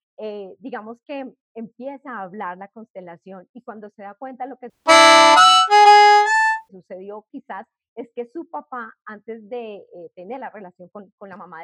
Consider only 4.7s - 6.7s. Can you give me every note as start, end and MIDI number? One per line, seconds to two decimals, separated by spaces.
4.89 5.34 62
4.89 5.34 64
5.36 5.61 78
5.36 5.61 88
5.70 5.82 68
5.85 6.21 68
6.25 6.53 81